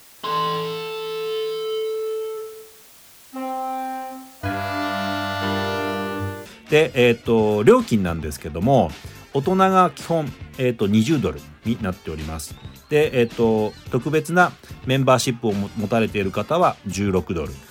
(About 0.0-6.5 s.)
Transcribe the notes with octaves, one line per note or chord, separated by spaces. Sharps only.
A4 C6
C4
G2 D4 B4 E5 F5 G#5
A#2 G3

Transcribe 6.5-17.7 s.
でえー、っと料金なんですけども大人が基本、えー、と20ドルになっております。で、えーと、特別な メンバーシップを持たれている方は16ドル。